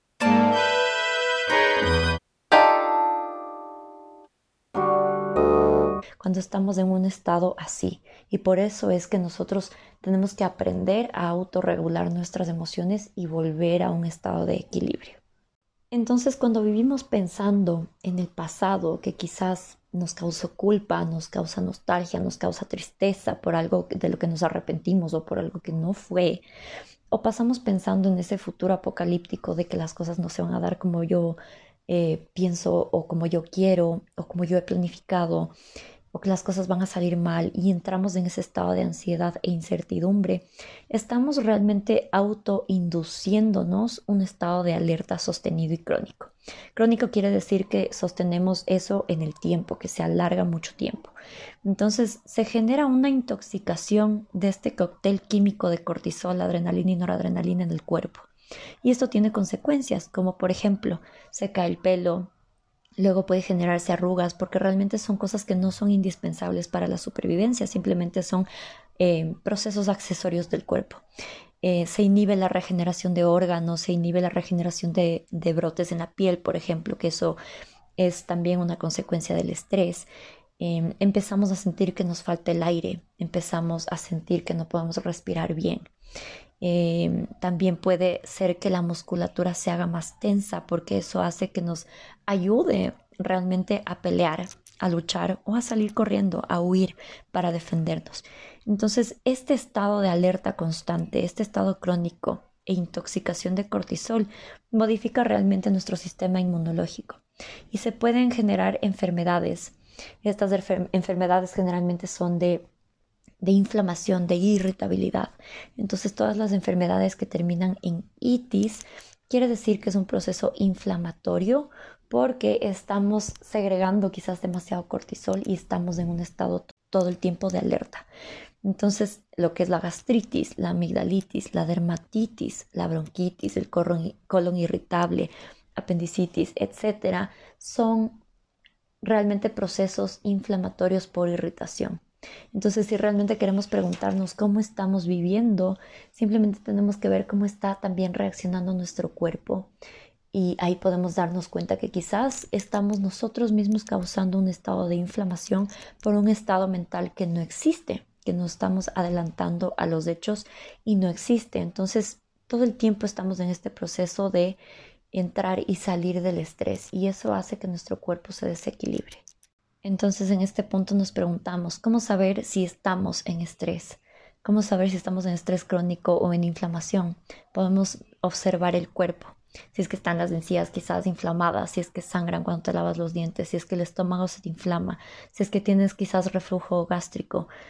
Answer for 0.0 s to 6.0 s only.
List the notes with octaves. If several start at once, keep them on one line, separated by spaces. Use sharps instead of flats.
G#2 A#3 A4 D5 A5
B4 E5 G6
D#4 G#4 A#4 C#5
E2 D#6
D4 D#4 F4 G4 A4
D3 G3 F#4
D2 D#5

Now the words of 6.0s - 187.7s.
cuando estamos en un estado así. Y por eso es que nosotros tenemos que aprender a autorregular nuestras emociones y volver a un estado de equilibrio. Entonces cuando vivimos pensando en el pasado que quizás nos causó culpa, nos causa nostalgia, nos causa tristeza por algo de lo que nos arrepentimos o por algo que no fue, o pasamos pensando en ese futuro apocalíptico de que las cosas no se van a dar como yo eh, pienso o como yo quiero o como yo he planificado o que las cosas van a salir mal y entramos en ese estado de ansiedad e incertidumbre, estamos realmente autoinduciéndonos un estado de alerta sostenido y crónico. Crónico quiere decir que sostenemos eso en el tiempo, que se alarga mucho tiempo. Entonces se genera una intoxicación de este cóctel químico de cortisol, adrenalina y noradrenalina en el cuerpo. Y esto tiene consecuencias, como por ejemplo, se cae el pelo, Luego puede generarse arrugas porque realmente son cosas que no son indispensables para la supervivencia, simplemente son eh, procesos accesorios del cuerpo. Eh, se inhibe la regeneración de órganos, se inhibe la regeneración de, brotes en la piel, por ejemplo, que eso es también una consecuencia del estrés. Em, empezamos a sentir que nos falta el aire, empezamos a sentir que no podemos respirar bien. Em, también puede ser que la musculatura se haga más tensa porque eso hace que nos ayude realmente a pelear, a luchar o a salir corriendo, a huir para defendernos. Entonces, este estado de alerta constante, este estado crónico e intoxicación de cortisol modifica realmente nuestro sistema inmunológico y se pueden generar enfermedades. Estas enfermedades generalmente son de de inflamación, de irritabilidad. Entonces todas las enfermedades que terminan en itis quiere decir que es un proceso inflamatorio porque estamos segregando quizás demasiado cortisol y estamos en un estado todo el tiempo de alerta. Entonces, lo que es la gastritis, la amigdalitis, la dermatitis, la bronquitis, el colon, irritable, apendicitis, etcétera, son realmente procesos inflamatorios por irritación. Entonces, si realmente queremos preguntarnos cómo estamos viviendo, simplemente tenemos que ver cómo está también reaccionando nuestro cuerpo. Y ahí podemos darnos cuenta que quizás estamos nosotros mismos causando un estado de inflamación por un estado mental que no existe, que nos estamos adelantando a los hechos y no existe. Entonces, todo el tiempo estamos en este proceso de entrar y salir del estrés y eso hace que nuestro cuerpo se desequilibre. Entonces en este punto nos preguntamos, ¿cómo saber si estamos en estrés? ¿Cómo saber si estamos en estrés crónico o en inflamación? Podemos observar el cuerpo. Si es que están las encías quizás inflamadas, si es que sangran cuando te lavas los dientes, si es que el estómago se te inflama, si es que tienes quizás reflujo gástrico,